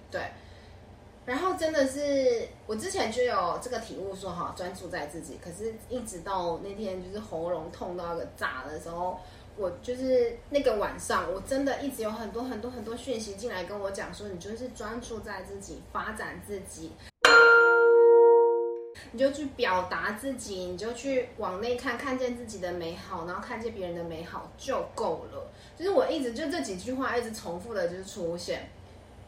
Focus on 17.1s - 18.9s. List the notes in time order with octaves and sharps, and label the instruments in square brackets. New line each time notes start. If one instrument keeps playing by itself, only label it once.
[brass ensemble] F4 A#4 [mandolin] F6